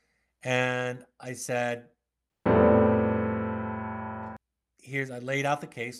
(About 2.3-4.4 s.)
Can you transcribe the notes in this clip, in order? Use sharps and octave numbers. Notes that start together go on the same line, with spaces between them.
F2 A2 G3 A3 B3 C4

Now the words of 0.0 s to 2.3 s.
And I said,